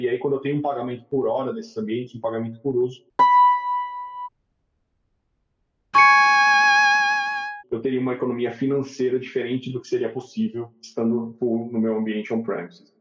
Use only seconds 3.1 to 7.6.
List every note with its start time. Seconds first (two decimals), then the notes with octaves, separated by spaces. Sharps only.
3.19 B5
5.95 G#5 C#6 G#6 C#7